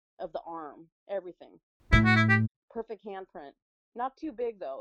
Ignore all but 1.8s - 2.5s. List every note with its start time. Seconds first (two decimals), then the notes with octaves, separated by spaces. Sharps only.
1.92 A2 E4
2.05 F#4
2.16 E4
2.29 G4